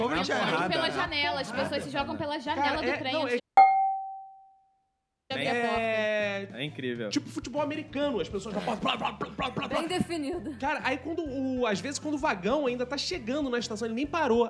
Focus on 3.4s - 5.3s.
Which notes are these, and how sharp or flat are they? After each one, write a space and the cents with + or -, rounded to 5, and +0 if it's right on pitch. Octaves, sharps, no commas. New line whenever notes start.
G5 -20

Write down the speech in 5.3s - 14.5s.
é- abrir a porta. é, É incrível. Tipo futebol americano, as pessoas na porta. Blá, blá, blá, blá, blá, blá. Bem definido. Cara, aí quando o. Às vezes, quando o vagão ainda tá chegando na estação, ele nem parou.